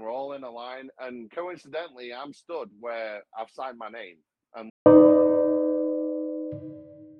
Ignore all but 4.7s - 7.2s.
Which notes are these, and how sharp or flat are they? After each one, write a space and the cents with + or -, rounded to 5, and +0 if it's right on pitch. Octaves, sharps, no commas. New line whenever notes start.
D#4 +0 B4 +35 D5 +0